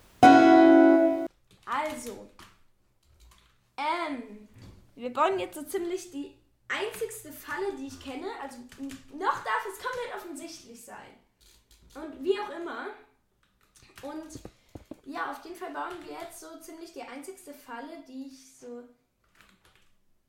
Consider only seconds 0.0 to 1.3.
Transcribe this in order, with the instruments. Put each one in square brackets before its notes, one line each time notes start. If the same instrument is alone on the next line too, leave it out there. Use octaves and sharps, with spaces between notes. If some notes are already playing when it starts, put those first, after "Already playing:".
[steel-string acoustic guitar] C#4 E4 F#4 [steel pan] F#5